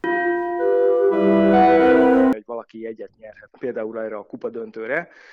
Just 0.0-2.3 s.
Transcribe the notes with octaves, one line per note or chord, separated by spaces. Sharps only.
F4
G4 B4
G3 E4 B4
F#5
C4 A#4